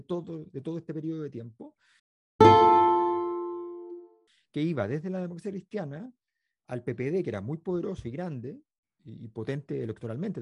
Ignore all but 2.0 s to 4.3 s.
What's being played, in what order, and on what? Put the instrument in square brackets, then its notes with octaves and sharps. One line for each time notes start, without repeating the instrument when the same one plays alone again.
[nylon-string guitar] F4 A4